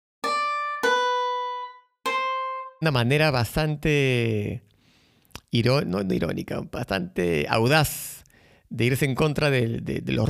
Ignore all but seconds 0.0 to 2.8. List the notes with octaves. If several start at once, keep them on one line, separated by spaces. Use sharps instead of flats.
D5
B4
C5